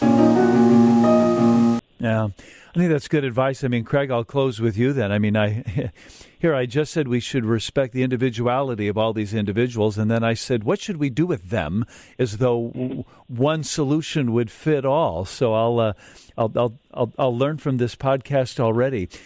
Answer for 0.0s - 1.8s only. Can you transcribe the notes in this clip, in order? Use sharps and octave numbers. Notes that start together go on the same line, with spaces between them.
A#2 C#4
F3 D#4
A#2 F#4
A#2
A#2
A#2
F3 D#5
F3
A#2
A#2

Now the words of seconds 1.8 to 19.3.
Yeah, I think that's good advice. I mean, Craig, I'll close with you then. I mean, I here I just said we should respect the individuality of all these individuals, and then I said, what should we do with them? As though w- one solution would fit all. So I'll uh, I'll, I'll I'll I'll learn from this podcast already.